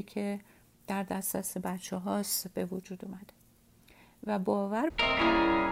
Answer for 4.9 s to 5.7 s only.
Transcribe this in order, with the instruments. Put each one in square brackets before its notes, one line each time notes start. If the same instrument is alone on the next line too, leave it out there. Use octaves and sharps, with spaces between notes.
[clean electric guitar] C4 A#4 [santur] D#5 E5
[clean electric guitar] G3 C#4 G#4 [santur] A#3 E4 A#4